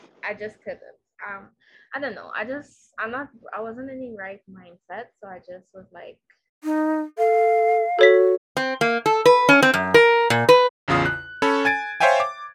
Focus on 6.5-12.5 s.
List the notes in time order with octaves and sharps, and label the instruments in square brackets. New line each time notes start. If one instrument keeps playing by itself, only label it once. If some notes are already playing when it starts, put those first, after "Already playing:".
[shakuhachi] D#4
[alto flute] A4 [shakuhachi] F5
[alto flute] F#4 [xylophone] A4 C#5 B6
[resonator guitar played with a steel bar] C4
A#3
A4
B4
C#4
C4
F#2
A#4
A#2
B4
[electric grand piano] A1 E2 C#3 F4 D#6
F#6
C#4 A4 C#5 B5
G#5 G#6 A6 D7
C5 C#5 E5 F5 G5 G#5
D6